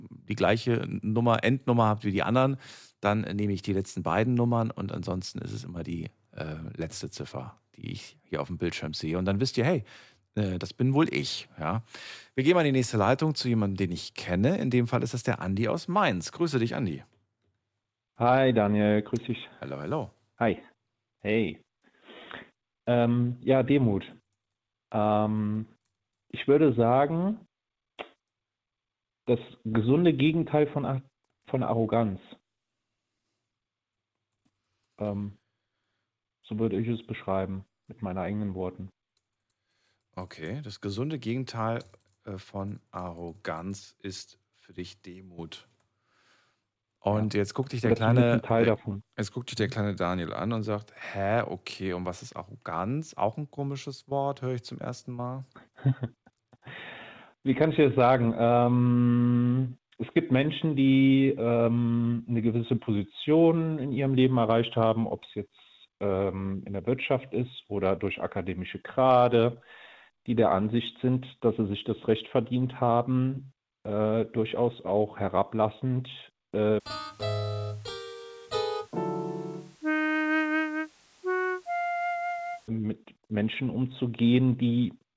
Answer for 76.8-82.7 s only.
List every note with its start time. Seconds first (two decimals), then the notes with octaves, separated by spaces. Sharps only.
76.86 D4 D#4
77.20 G#2 E5
77.85 G4 A#4
78.51 G#4 A4 B4 D#5
78.93 D3 F3 F#3 E4 A4
79.83 D#4
81.24 F#4
81.67 F5